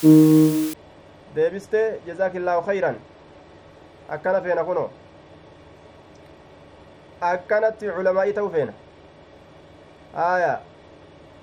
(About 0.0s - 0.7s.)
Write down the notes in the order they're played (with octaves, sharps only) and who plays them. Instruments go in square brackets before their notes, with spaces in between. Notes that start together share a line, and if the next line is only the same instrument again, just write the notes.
[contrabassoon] D#3